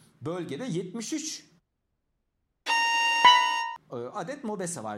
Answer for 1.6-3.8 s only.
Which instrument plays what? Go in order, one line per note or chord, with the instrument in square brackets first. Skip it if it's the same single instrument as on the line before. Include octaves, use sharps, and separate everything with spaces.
[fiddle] A#5
[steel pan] B5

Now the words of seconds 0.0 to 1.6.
bölgede 73